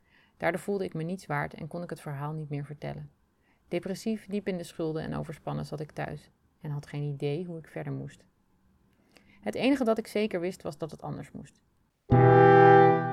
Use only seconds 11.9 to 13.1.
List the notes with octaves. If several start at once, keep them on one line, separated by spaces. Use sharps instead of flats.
B2 E3 G4